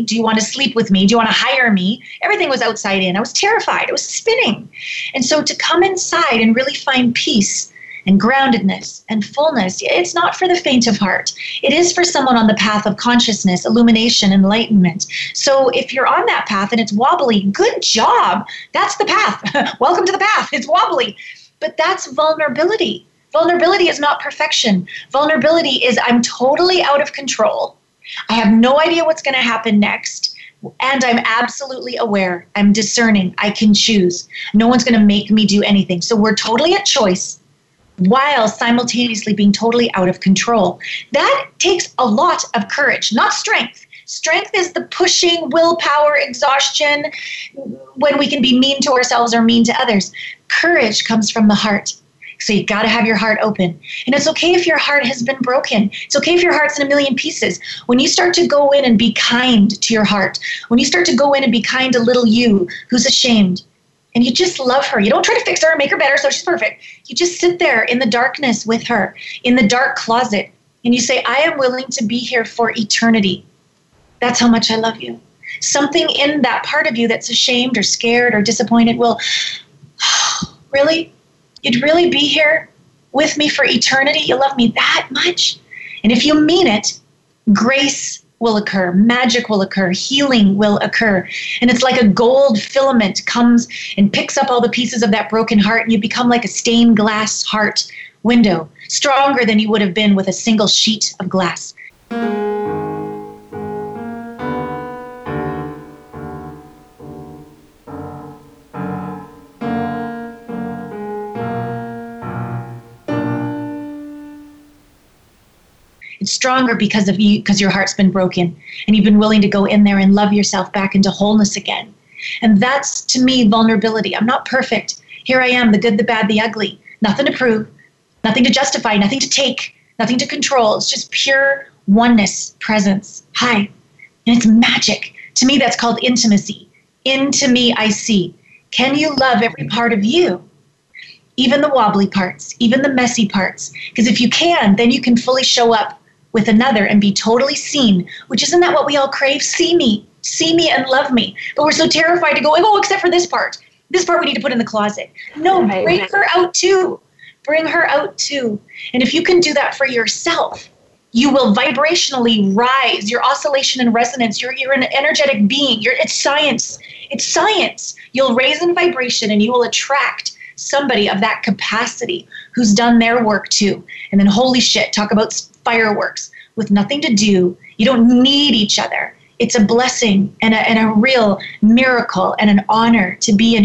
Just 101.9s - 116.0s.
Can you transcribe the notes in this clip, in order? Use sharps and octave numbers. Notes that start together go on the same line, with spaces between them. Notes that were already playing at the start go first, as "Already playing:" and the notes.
A#3
G#3
G#1 G#2 D#3
G#1 G#2 D#3 G#3
A#3
D#2 D3 B3
D#2 D3
D#2 D3
D#2 D3
F#1 F#2 D3
F#1 F#2 D3
F#1 F#2 D3 A#3
F#1 F#2 D3 A#3
G#3
B1 A#2 A#3
B1 A#2
B1 A#2 D4